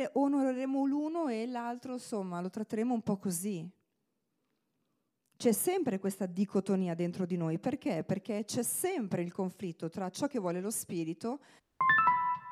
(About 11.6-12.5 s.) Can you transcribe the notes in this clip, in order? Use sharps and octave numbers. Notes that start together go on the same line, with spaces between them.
C6
A6
E6
B5